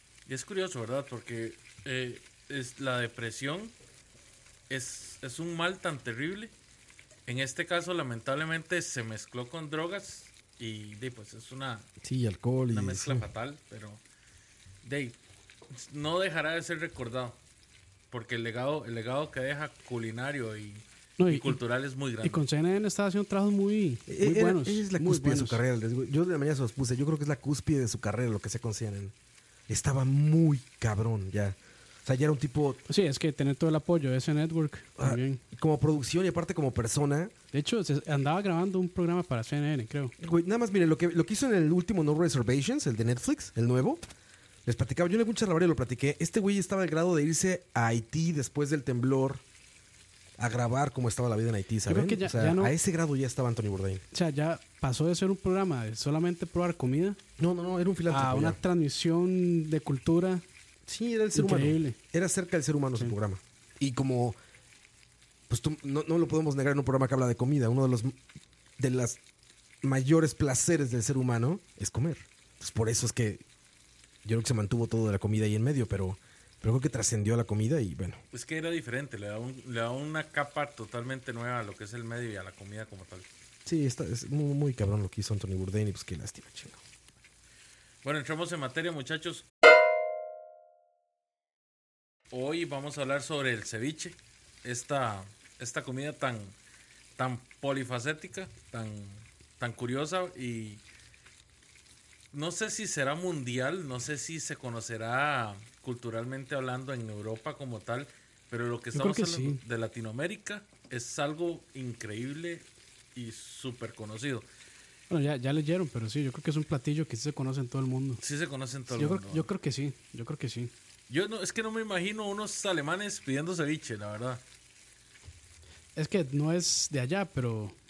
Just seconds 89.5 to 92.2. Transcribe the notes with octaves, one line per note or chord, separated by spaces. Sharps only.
B4 C5 D#5 F5